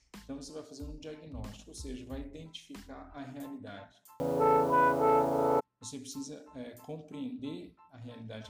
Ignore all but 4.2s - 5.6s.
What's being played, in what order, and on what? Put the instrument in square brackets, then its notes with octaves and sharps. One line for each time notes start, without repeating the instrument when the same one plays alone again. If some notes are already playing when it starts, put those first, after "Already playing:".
Already playing: [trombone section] E2 C#3 E3
A4
B4
A4
A4